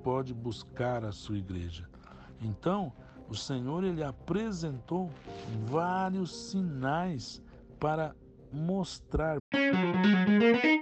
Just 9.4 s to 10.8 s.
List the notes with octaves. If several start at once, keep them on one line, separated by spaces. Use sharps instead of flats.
C#4
F#3
F3
F#3
G#3
F#3
G#3
A#3
B3
D#4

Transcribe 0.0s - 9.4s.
pode buscar a sua igreja. Então, o Senhor ele apresentou vários sinais para mostrar,